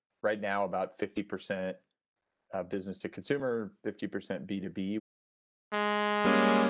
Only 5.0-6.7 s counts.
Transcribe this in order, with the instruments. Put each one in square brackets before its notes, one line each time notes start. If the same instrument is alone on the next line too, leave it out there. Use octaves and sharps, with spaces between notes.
[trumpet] G#3
[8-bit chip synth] G3 A#3 C#4